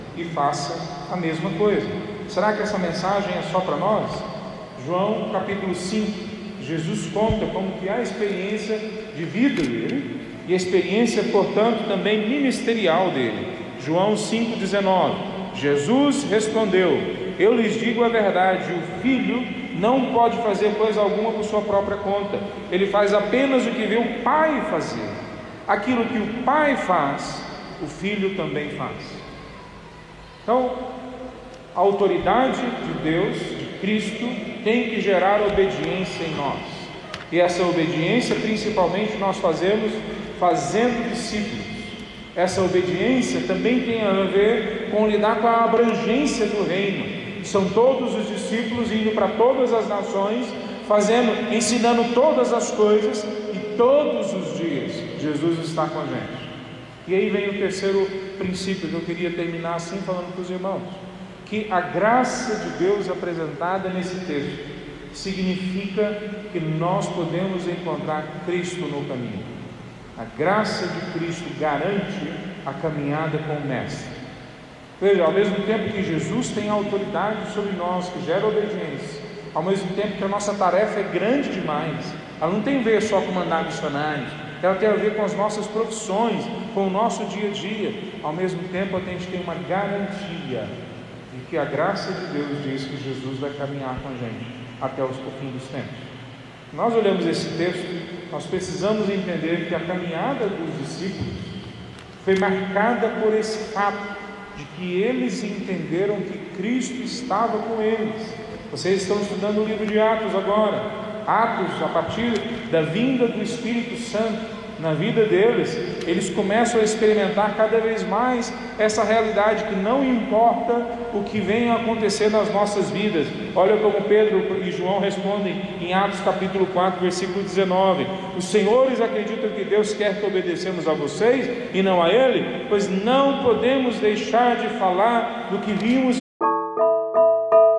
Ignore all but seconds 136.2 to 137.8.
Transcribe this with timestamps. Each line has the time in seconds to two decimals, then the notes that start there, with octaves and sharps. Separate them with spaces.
136.41 E4 A4 D5 A5 C#6
136.77 A4 E5 B5
137.14 A4 E5 B5
137.52 A4 E5 B5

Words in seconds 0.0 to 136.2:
e faça a mesma coisa. Será que essa mensagem é só para nós? João capítulo 5, Jesus conta como que a experiência de vida dele e a experiência, portanto, também ministerial dele. João 5,19 Jesus respondeu: Eu lhes digo a verdade, o filho não pode fazer coisa alguma por sua própria conta, ele faz apenas o que vê o pai fazer. Aquilo que o pai faz, o filho também faz. Então, a autoridade de Deus, de Cristo, tem que gerar obediência em nós. E essa obediência, principalmente, nós fazemos fazendo discípulos. Essa obediência também tem a ver com lidar com a abrangência do reino. São todos os discípulos indo para todas as nações, fazendo, ensinando todas as coisas e todos os dias Jesus está com a gente. E aí vem o terceiro princípio que eu queria terminar assim falando para os irmãos, que a graça de Deus apresentada nesse texto significa que nós podemos encontrar Cristo no caminho. A graça de Cristo garante a caminhada com o Mestre. Veja, ao mesmo tempo que Jesus tem autoridade sobre nós, que gera obediência, ao mesmo tempo que a nossa tarefa é grande demais, ela não tem a ver só com mandar missionários, ela tem a ver com as nossas profissões, com o nosso dia a dia. Ao mesmo tempo, a gente tem uma garantia de que a graça de Deus diz que Jesus vai caminhar com a gente até o fim dos tempos. Nós olhamos esse texto, nós precisamos entender que a caminhada dos discípulos foi marcada por esse fato que eles entenderam que Cristo estava com eles. Vocês estão estudando o livro de Atos agora. Atos, a partir da vinda do Espírito Santo, na vida deles, eles começam a experimentar cada vez mais essa realidade que não importa o que venha a acontecer nas nossas vidas. Olha como Pedro e João respondem em Atos capítulo 4, versículo 19: Os senhores acreditam que Deus quer que obedecemos a vocês e não a Ele, pois não podemos deixar de falar do que vimos